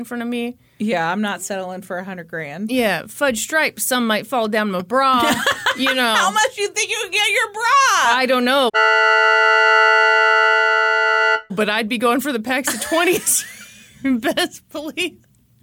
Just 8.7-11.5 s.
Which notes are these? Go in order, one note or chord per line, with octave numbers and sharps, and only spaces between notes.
A4 E5 F6 F#6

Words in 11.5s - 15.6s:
but I'd be going for the packs of twenties. Best believe.